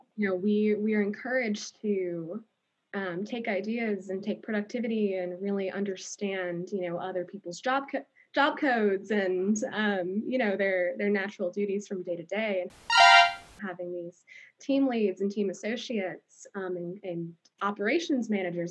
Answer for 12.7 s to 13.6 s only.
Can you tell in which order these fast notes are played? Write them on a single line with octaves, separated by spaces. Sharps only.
A#5 F6 B5 G5 F5